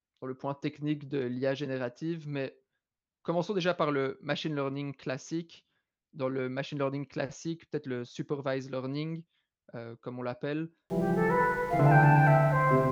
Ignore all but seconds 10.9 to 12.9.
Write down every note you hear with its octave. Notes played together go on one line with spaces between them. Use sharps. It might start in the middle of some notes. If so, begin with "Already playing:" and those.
Already playing: E3 F3 G3
G4
A4
B4
E3 F5
D3 E5
A5
G5
A5
G5
E5
C5
C3